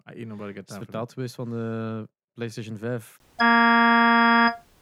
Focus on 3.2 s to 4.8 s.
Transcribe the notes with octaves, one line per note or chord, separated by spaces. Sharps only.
A#3 G#6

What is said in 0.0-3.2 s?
Ah, hier nog wat ik het Het is aan vertaald geweest van de PlayStation 5